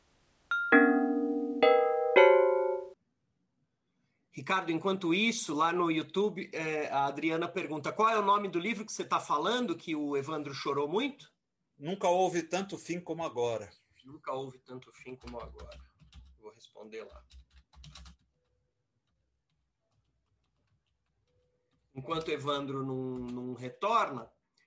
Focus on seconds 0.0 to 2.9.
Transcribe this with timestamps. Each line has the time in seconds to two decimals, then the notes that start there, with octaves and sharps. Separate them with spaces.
0.51 F6
0.72 B3 C#4 D4 A#4
1.63 A#4 B4 D#5 G5
2.16 F#4 G4 C5 C#5 A5 C#7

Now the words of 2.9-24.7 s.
Ricardo, enquanto isso, lá no YouTube, é, a Adriana pergunta qual é o nome do livro que você está falando, que o Evandro chorou muito? Nunca houve tanto fim como agora. Nunca houve tanto fim como agora. Vou responder lá. Enquanto Evandro não, não retorna,